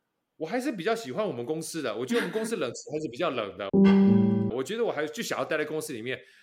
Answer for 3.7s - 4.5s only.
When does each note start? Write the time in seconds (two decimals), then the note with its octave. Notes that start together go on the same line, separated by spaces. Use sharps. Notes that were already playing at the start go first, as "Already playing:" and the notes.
3.73 G3
4.07 A2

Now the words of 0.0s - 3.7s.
我还是比较喜欢我们公司的，我觉得我们公司冷还是比较冷的。